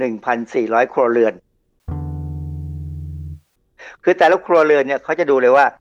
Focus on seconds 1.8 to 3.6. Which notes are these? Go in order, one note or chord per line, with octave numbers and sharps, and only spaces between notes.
E2 D3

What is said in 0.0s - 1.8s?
1,400 ครัวเรือน